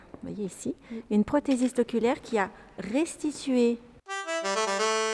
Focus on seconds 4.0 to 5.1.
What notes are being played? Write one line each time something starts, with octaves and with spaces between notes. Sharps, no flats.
G4
E4
G3
A3
G3
A3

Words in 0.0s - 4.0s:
vous voyez ici, une prothésiste oculaire qui a restitué